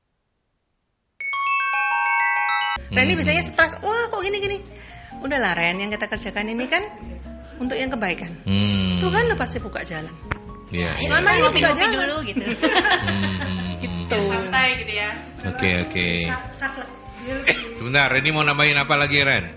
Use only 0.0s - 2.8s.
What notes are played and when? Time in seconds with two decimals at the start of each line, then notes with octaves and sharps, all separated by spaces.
1.20 C#7
1.33 C#6
1.47 E7
1.60 G6
1.73 G#5
1.91 A#5
2.06 C#7
2.20 B6
2.36 G#5
2.49 E6
2.61 F#7